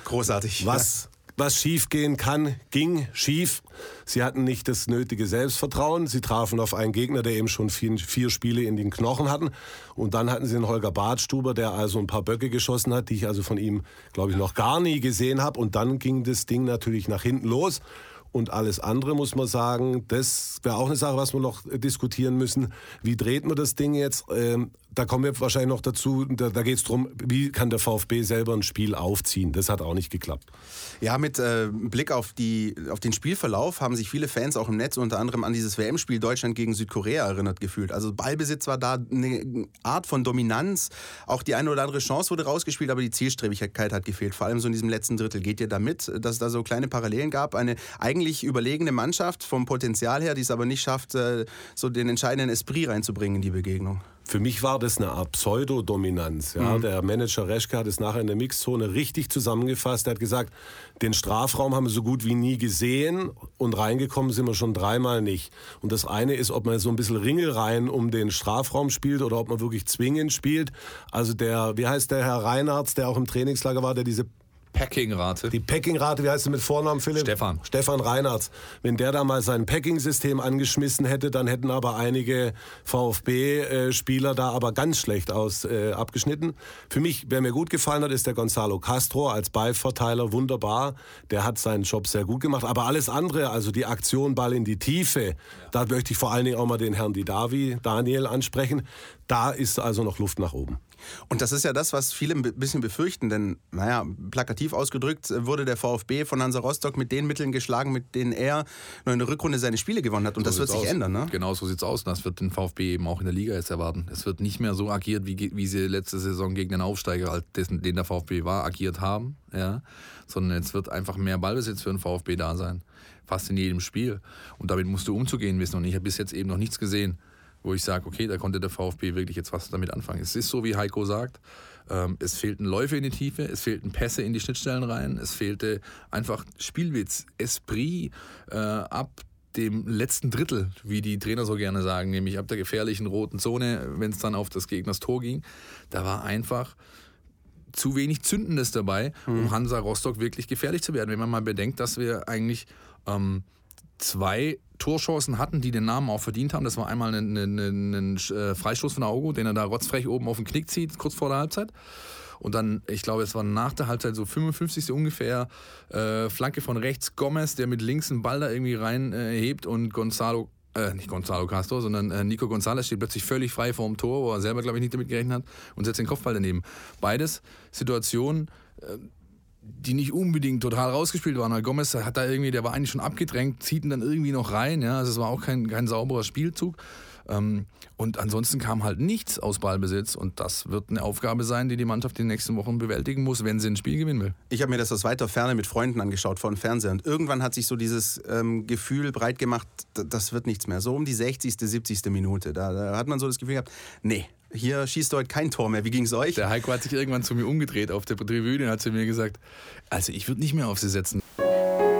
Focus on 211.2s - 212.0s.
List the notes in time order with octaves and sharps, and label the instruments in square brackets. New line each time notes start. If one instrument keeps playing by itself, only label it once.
[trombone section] F#3 C#4 E4 [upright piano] C#5
[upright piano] G#4